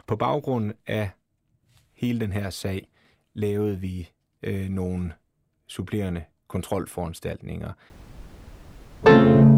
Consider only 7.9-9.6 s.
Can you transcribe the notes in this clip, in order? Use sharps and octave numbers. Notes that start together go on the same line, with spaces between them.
C#3 A3 C4 F4 A4